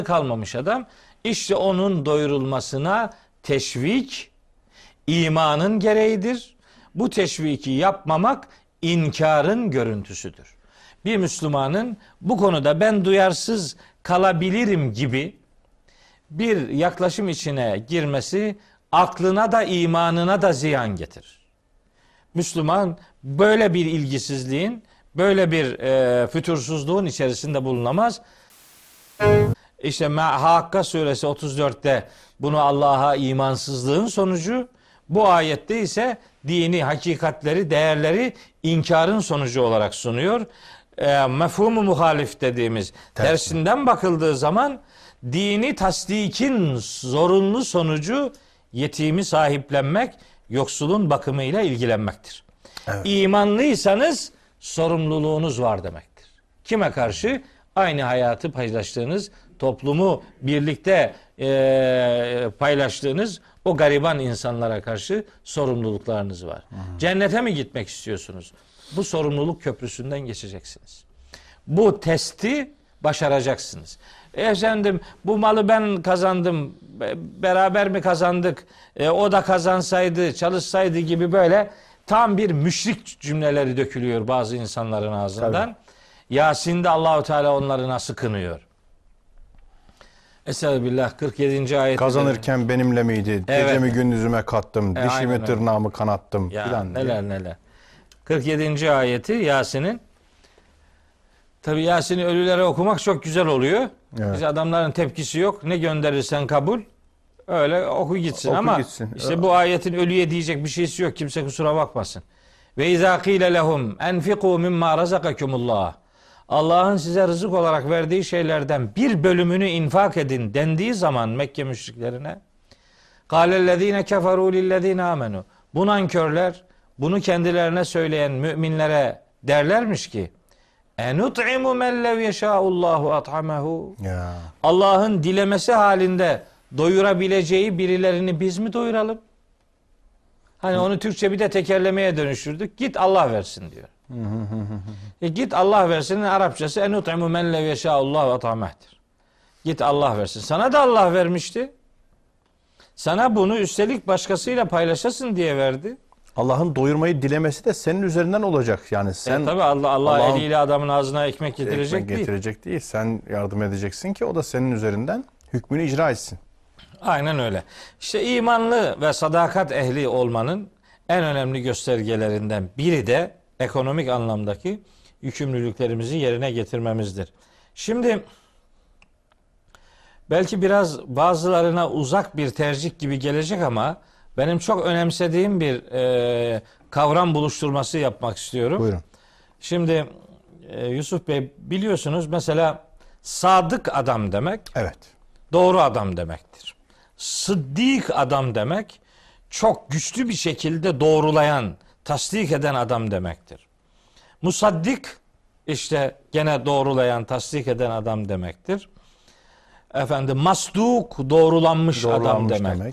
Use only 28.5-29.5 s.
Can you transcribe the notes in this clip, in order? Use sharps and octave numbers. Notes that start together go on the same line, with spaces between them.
G#1 A#2 G#3